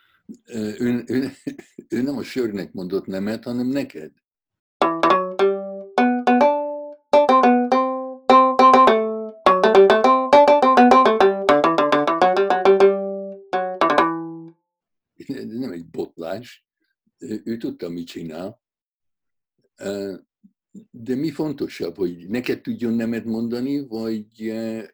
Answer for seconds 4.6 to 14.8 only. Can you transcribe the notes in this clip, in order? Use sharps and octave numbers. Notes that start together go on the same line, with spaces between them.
E3
E3
F#3
G3
B3
B3
D4
D4
C4
B3
C4
C4
C4
C4
A3
F#3
A3
G3
A3
C4
D4
D4
C4
B3
C4
A3
G3
D3
E3
D3
D3
E3
F#3
G3
F#3
G3
G3
F#3
E3
D3
E3